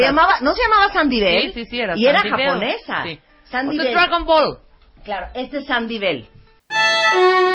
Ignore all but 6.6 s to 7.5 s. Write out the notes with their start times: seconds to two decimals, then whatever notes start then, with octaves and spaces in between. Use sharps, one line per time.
6.72 E5 A5
7.14 F#4